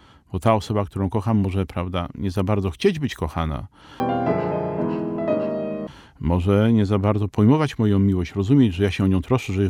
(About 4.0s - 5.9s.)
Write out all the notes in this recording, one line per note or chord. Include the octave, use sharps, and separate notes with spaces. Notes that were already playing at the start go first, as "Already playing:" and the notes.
Already playing: E2 B2 G3 C4 G5 C#6
F5
F#2 D3 F3 G#3 E5
D#5
G#2 E3 G#3 B3 D#4
E5
G#2 D#3 G3 A#3 C#4 D#5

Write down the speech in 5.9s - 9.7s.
może nie za bardzo pojmować moją miłość, rozumieć, że ja się o nią troszczę, że